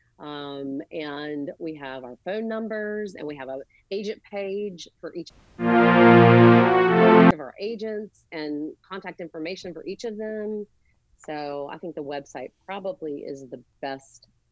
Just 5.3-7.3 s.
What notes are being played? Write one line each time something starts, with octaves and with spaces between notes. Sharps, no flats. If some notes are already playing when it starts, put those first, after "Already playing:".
A#2 F3 A#3 F4
F4
F#4
C3 F3 A3 A4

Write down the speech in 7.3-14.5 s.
of our agents and contact information for each of them. So I think the website probably is the best